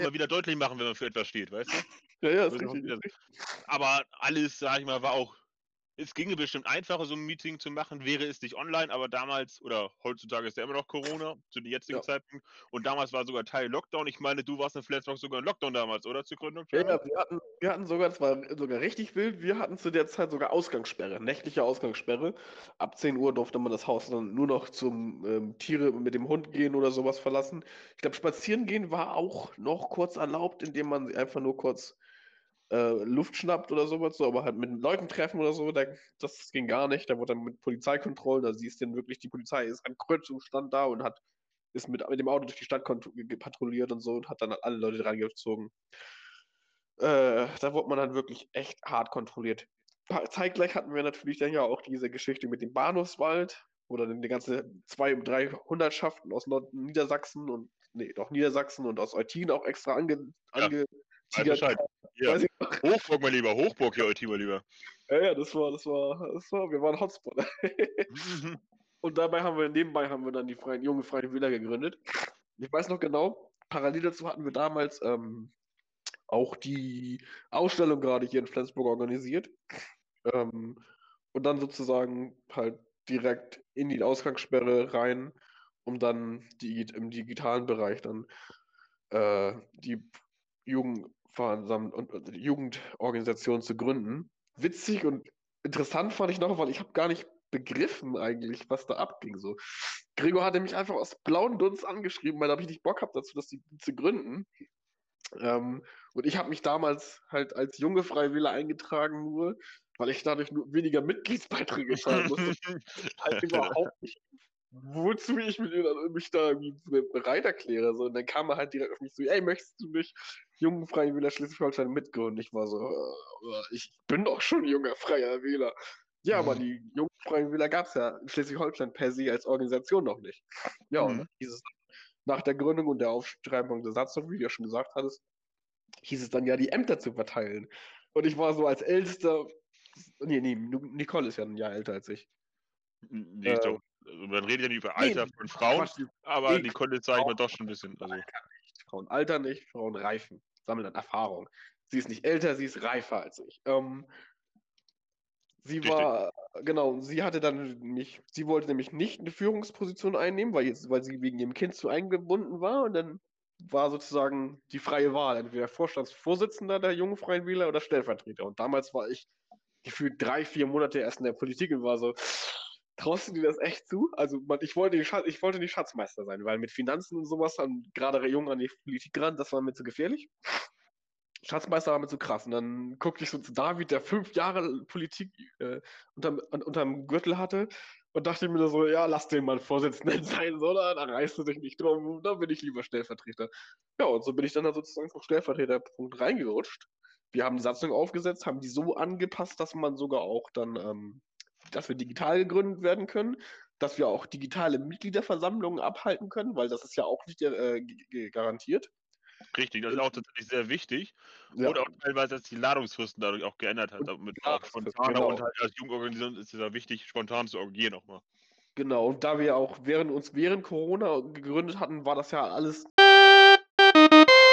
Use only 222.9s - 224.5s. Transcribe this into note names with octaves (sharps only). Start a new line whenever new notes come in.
G4
G4
D#4
D#4
C5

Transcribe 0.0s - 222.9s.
mal wieder deutlich machen, wenn man für etwas steht, weißt du? ja, ja, ist ich auch richtig. Aber alles, sag ich mal, war auch. Es ginge bestimmt einfacher, so ein Meeting zu machen, wäre es nicht online, aber damals, oder heutzutage ist ja immer noch Corona, zu dem jetzigen Ja. Zeitpunkt. Und damals war sogar Teil Lockdown. Ich meine, du warst in Flensburg sogar in Lockdown damals, oder? Zur Gründung? Ja, wir hatten, wir hatten sogar, das war sogar richtig wild, wir hatten zu der Zeit sogar Ausgangssperre, nächtliche Ausgangssperre. Ab 10 Uhr durfte man das Haus dann nur noch zum ähm, Tiere mit dem Hund gehen oder sowas verlassen. Ich glaube, spazieren gehen war auch noch kurz erlaubt, indem man einfach nur kurz äh, Luft schnappt oder sowas, so, aber halt mit Leuten treffen oder so, da, das ging gar nicht. Da wurde dann mit Polizeikontrollen, da siehst du dann wirklich, die Polizei ist an Kreuzzustand da und hat ist mit, mit dem Auto durch die Stadt patrouilliert und so und hat dann alle Leute reingezogen. Äh, da wurde man dann wirklich echt hart kontrolliert. Zeitgleich hatten wir natürlich dann ja auch diese Geschichte mit dem Bahnhofswald, wo dann die ganze zwei, drei Hundertschaften aus Nord Niedersachsen und, nee, doch Niedersachsen und aus Eutin auch extra ange, Ja, ange Bescheid. Ja. Hochburg, mein Lieber, Hochburg hier, Ultima, lieber. Ja, ja, das war, das war, das war, wir waren Hotspot. Und dabei haben wir, nebenbei haben wir dann die Freien, junge Freien Wähler gegründet. Ich weiß noch genau, parallel dazu hatten wir damals ähm, auch die Ausstellung gerade hier in Flensburg organisiert. Ähm, und dann sozusagen halt direkt in die Ausgangssperre rein, um dann die, im digitalen Bereich dann äh, die Jugendversam- und und Jugendorganisation zu gründen. Witzig und interessant fand ich noch, weil ich habe gar nicht begriffen eigentlich, was da abging. So. Gregor hatte mich einfach aus blauen Dunst angeschrieben, weil da habe ich nicht Bock gehabt dazu, das die, zu gründen. Ähm, und ich habe mich damals halt als junge Freiwilliger eingetragen, nur weil ich dadurch nur weniger Mitgliedsbeiträge zahlen musste. halt überhaupt nicht, wozu ich mich, mich da bereit erkläre. So. Und dann kam er halt direkt auf mich so, ey, möchtest du nicht jungen Freien Wähler Schleswig-Holstein mitgründen? Ich war so, äh, ich bin doch schon junger Freier Wähler. Ja, aber die jungen Freien Wähler gab es ja in Schleswig-Holstein per se als Organisation noch nicht. Ja, und Mhm. dann hieß es nach der Gründung und der Aufschreibung der Satzung, wie du ja schon gesagt hattest, hieß es dann ja, die Ämter zu verteilen. Und ich war so als Ältester, nee, nee, Nicole ist ja ein Jahr älter als ich. Nee, Äh, doch, also man redet ja nicht über Alter Nee, von Frauen, Quatsch, die aber nee, Nicole sage ich mal doch schon ein bisschen. Also, Frauen altern nicht, Frauen reifen, sammeln dann Erfahrung. Sie ist nicht älter, sie ist reifer als ich. Ähm, sie Richtig. war, genau, sie hatte dann nicht, sie wollte nämlich nicht eine Führungsposition einnehmen, weil, jetzt, weil sie wegen ihrem Kind zu eingebunden war und dann war sozusagen die freie Wahl, entweder Vorstandsvorsitzender der Jungen Freien Wähler oder Stellvertreter. Und damals war ich gefühlt drei, vier Monate erst in der Politik und war so, traust du dir das echt zu? Also man, ich wollte nicht, ich wollte nicht Schatzmeister sein, weil mit Finanzen und sowas an, gerade jung an die Politik ran, das war mir zu gefährlich. Schatzmeister war mir zu krass. Und dann guckte ich so zu David, der fünf Jahre Politik äh, unterm, un, unterm Gürtel hatte und dachte mir so, ja, lass den mal Vorsitzenden sein, so, da, da reißt du dich nicht drum, da bin ich lieber Stellvertreter. Ja, und so bin ich dann da sozusagen vom Stellvertreterpunkt reingerutscht. Wir haben Satzung aufgesetzt, haben die so angepasst, dass man sogar auch dann, ähm, dass wir digital gegründet werden können, dass wir auch digitale Mitgliederversammlungen abhalten können, weil das ist ja auch nicht äh, garantiert. richtig, das ist auch tatsächlich sehr wichtig. Ja. Und auch teilweise, dass die Ladungsfristen dadurch auch geändert hat. Damit auch Ladungsfristen, spontaner genau. und halt als Jugendorganisation ist es ja wichtig, spontan zu agieren auch mal. Genau, und da wir auch während uns während Corona gegründet hatten, war das ja alles,